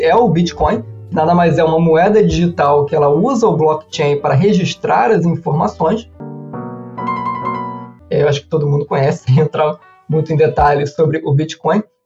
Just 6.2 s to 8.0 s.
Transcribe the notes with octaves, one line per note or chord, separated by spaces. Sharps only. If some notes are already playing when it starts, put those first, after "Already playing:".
Already playing: D3 G3 A#3
B2 F#3 A#3
B2 F#3 A#3 B5
C6
B5
C6
B5
B2 F#3 A#3 C6
B5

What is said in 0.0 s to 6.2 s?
é o Bitcoin. Nada mais é uma moeda digital que ela usa o blockchain para registrar as informações.